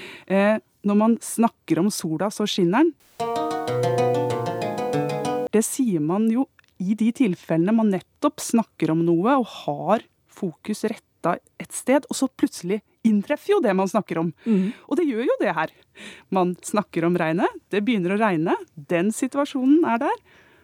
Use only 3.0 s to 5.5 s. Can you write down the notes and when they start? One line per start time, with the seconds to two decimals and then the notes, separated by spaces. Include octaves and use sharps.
3.20 A#3
3.36 D#4
3.51 F#4
3.67 B2
3.83 F3
3.98 B3
4.14 D4
4.30 A#2
4.46 F3
4.62 G#3
4.78 B3
4.93 D3
5.09 G#3
5.25 B3